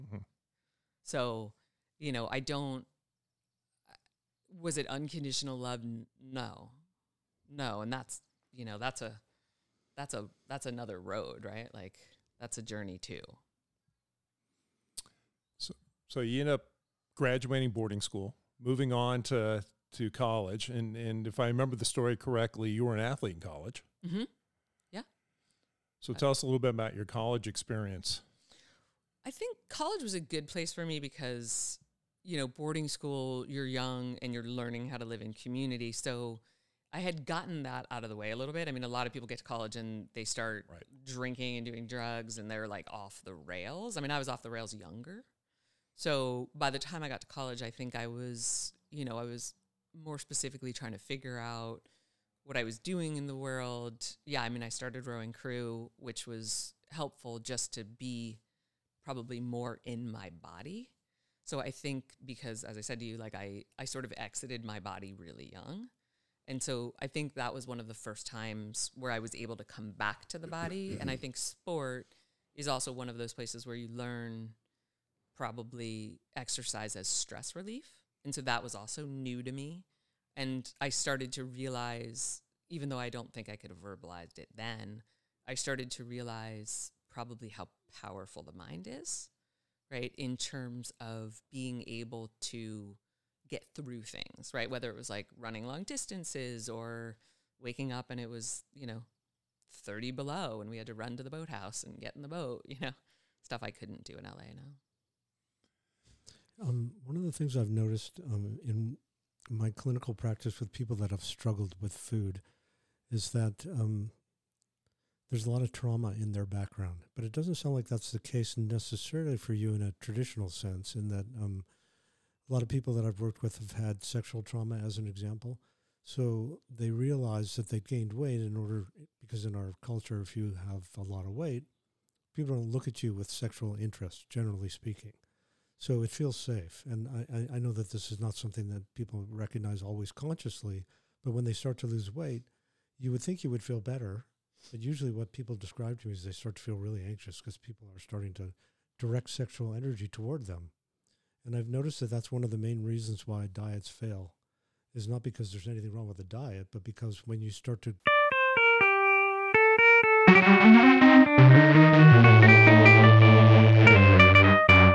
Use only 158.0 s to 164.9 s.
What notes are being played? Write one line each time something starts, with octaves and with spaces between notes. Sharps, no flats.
D5
C5
A#4
G4
A4
A#4
A4
F#3 F#4
G4
G3 F#4
G3
A3
A#3
C4
C4 D#4
D4
C3
D#4
D3
D#3 D#4
D#3
F#4
A#2
F#4
A2
F#4
G4
D#4
G4
D5
D5
A2 A#4
G2 C5
F#2
D5
G2 D5
D#5
F#2 D5